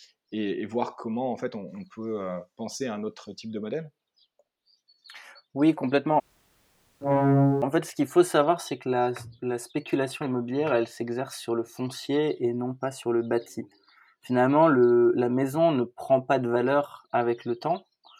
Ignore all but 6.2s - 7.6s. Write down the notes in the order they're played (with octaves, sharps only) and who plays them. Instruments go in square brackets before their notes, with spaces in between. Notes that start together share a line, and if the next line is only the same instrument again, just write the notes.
[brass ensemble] C#3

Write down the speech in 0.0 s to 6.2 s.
et, voir comment en fait on, peut penser à un autre type de modèle? Oui, complètement.